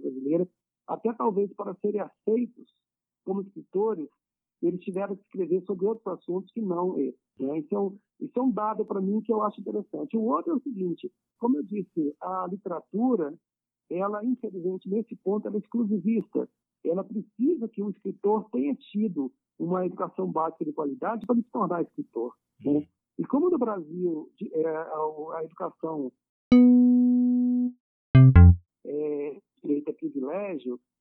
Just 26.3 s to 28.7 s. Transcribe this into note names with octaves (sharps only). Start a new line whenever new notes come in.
B3
C3
F2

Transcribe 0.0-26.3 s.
brasileira, até talvez para serem aceitos como escritores, eles tiveram que escrever sobre outros assuntos que não esse. Né? Um, isso é um dado para mim que eu acho interessante. O outro é o seguinte, como eu disse, a literatura ela, infelizmente, nesse ponto, ela é exclusivista. Ela precisa que o escritor tenha tido uma educação básica de qualidade para se tornar escritor. Né? E como no Brasil é, a, a, educação